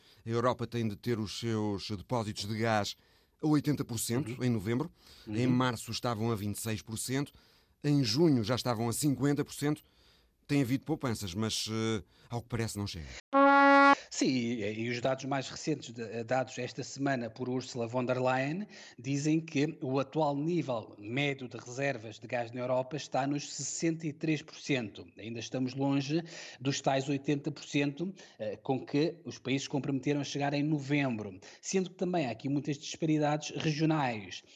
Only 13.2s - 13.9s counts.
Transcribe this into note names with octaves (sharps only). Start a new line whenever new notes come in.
C#4